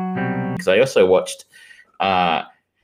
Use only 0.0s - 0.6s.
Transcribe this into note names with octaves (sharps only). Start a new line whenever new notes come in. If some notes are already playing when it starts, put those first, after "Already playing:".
Already playing: F#3 F#4
C2 B2 G3 C4